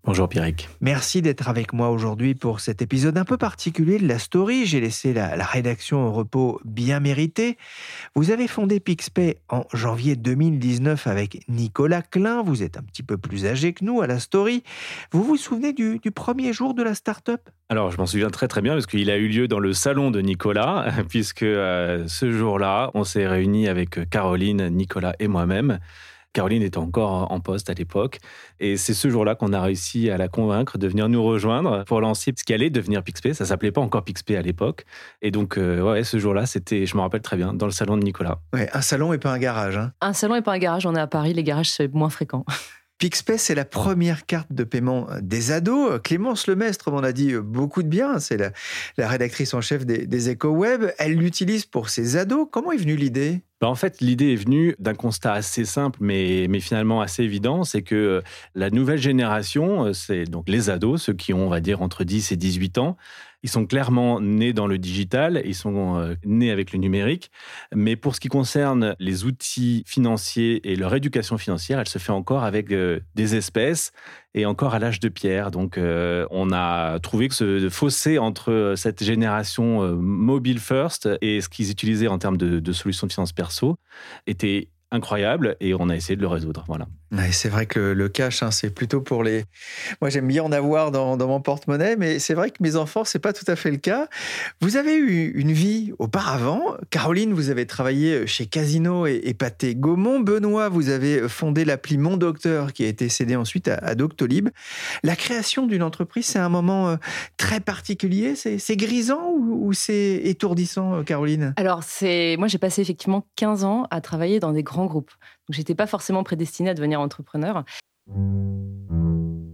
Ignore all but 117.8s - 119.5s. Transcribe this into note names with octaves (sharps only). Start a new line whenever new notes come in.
G2
E2